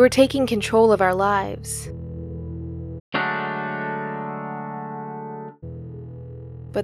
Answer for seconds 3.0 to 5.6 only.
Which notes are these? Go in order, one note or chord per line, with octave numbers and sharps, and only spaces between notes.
D3 F#3 G#3 A3 D4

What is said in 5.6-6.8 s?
But